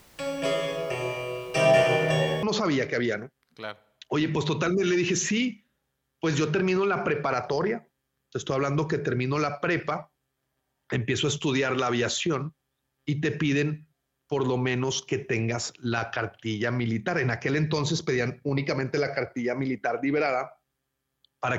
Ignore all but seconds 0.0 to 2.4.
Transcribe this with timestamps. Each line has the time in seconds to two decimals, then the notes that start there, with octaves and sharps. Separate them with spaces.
0.19 C#4
0.42 E3 C#4 G#4
0.91 B2
1.54 C3 D#3 G3 D#4 G4
1.74 B2 D#3 D4 A#4
2.09 D#2 C#5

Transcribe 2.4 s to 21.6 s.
no sabía que había, ¿no? Claro. Oye, pues totalmente le dije, sí, pues yo termino la preparatoria, te estoy hablando que termino la prepa, empiezo a estudiar la aviación y te piden por lo menos que tengas la cartilla militar. En aquel entonces pedían únicamente la cartilla militar liberada para